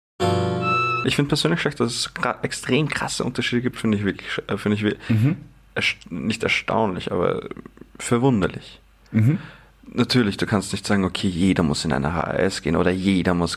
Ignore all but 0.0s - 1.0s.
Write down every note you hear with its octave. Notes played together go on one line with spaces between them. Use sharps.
G2 B2 F3 F4 A4
E6